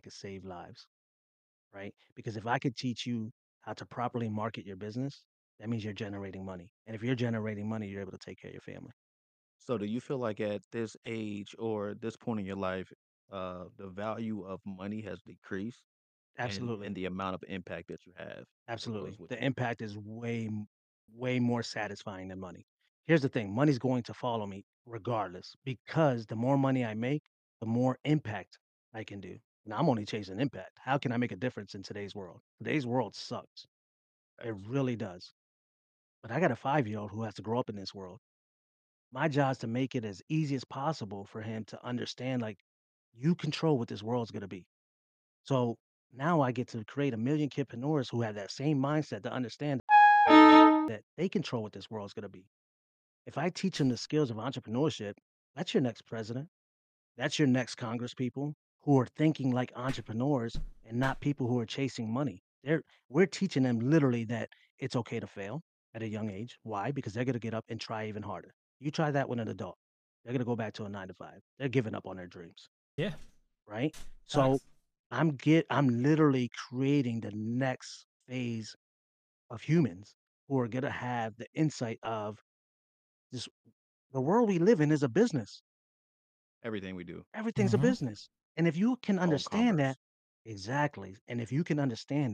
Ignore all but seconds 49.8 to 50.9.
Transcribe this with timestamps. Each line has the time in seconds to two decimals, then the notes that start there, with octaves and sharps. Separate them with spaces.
49.90 G#5
50.28 D#4 A4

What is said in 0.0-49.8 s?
could save lives, right? Because if I could teach you how to properly market your business, that means you're generating money. And if you're generating money, you're able to take care of your family. So do you feel like at this age or this point in your life, uh, the value of money has decreased and Absolutely. and the amount of impact that you have Absolutely. with The it? impact is way, m- way more satisfying than money. Here's the thing money's going to follow me regardless because the more money I make, the more impact I can do. And I'm only chasing impact. How can I make a difference in today's world? Today's world sucks. It really does. But I got a five year old who has to grow up in this world. My job is to make it as easy as possible for him to understand like, you control what this world's going to be. So now I get to create a million kidpreneurs who have that same mindset to understand